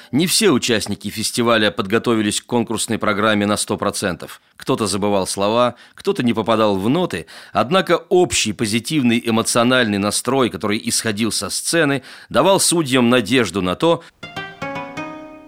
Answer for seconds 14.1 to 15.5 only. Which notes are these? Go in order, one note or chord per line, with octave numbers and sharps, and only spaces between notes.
F5
G4
C#4
B3
D#4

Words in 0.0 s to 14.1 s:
не все участники фестиваля подготовились к конкурсной программе на 100%. Кто-то забывал слова, кто-то не попадал в ноты, однако общий позитивный эмоциональный настрой, который исходил со сцены, давал судьям надежду на то,